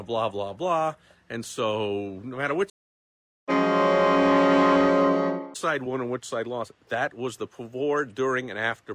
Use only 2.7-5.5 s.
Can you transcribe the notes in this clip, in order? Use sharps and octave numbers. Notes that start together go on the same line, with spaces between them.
F3 F#3 G#3 C#4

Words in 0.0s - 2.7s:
a blah, blah, blah. And so no matter which